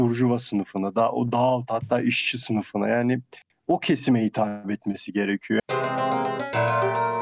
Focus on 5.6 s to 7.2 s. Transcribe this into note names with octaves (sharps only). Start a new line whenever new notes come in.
C3 E3 G#3 C4
C4
C4
A#3
C4
C#4
A#2 F#3 A3 E4
F4
G4
A#4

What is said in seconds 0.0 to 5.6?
burjuva sınıfına, daha o daha alt hatta işçi sınıfına yani o kesime hitap etmesi gerekiyor.